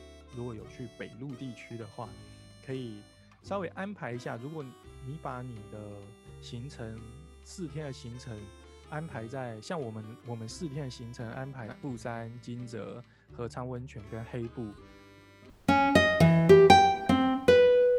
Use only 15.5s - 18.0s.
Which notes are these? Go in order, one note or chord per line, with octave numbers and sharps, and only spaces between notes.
C#4
D#5
E3
G4
G5
C4
B4